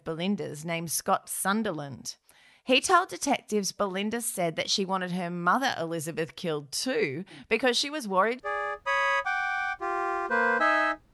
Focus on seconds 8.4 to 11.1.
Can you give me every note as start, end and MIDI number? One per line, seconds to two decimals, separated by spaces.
8.44 8.73 68
8.44 8.73 74
8.87 9.19 73
8.87 9.19 83
8.87 9.19 87
9.26 9.73 78
9.26 9.73 79
9.26 9.73 86
9.81 10.26 65
9.81 10.26 67
10.30 10.58 58
10.30 10.58 71
10.30 10.58 72
10.60 10.91 63
10.60 10.91 75
10.60 10.91 76
10.60 10.91 80
10.60 10.91 88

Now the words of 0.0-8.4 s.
Belinda's named Scott Sunderland. He told detectives Belinda said that she wanted her mother Elizabeth killed too because she was worried